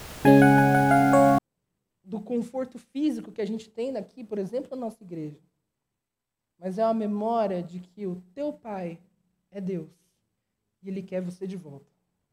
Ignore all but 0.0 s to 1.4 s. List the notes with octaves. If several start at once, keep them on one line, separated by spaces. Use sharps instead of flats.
C#3 G#3 C#4 G#5
F#5
G#5
F#5
F5
C#5